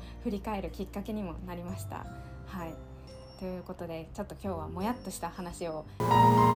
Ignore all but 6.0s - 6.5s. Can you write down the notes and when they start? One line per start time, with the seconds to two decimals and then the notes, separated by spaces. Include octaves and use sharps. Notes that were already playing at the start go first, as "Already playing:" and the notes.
Already playing: A#2 F3 G#3 B5
6.11 A#5
6.38 C6